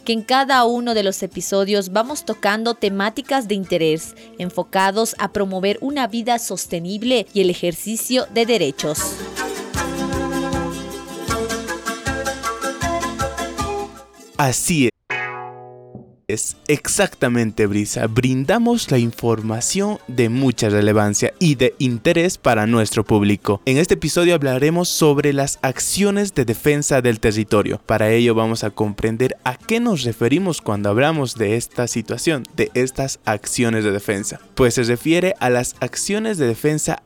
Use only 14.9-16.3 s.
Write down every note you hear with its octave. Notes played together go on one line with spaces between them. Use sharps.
B2 F#4 G#4 B4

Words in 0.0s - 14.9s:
que en cada uno de los episodios vamos tocando temáticas de interés enfocados a promover una vida sostenible y el ejercicio de derechos. Así